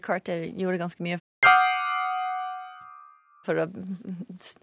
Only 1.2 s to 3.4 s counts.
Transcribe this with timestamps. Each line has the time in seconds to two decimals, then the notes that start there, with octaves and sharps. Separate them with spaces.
1.43 F#5 D6 D#6 F6 G6 C7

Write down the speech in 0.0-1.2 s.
Carter gjorde ganske mye